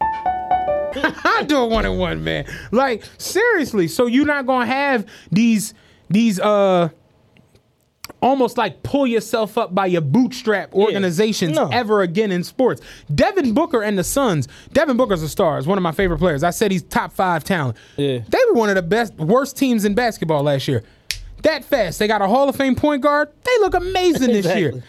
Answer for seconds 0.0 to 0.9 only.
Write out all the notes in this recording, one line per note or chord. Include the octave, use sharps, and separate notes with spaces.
A5
F#5
F#5
D5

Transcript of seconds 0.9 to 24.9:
I do a one and one, man. Like seriously. So you're not gonna have these these uh almost like pull yourself up by your bootstrap organizations No. ever again in sports. Devin Booker and the Suns. Devin Booker's a star. Is one of my favorite players. I said he's top five talent. Yeah. They were one of the best, worst teams in basketball last year. That fast. They got a Hall of Fame point guard. They look amazing this year.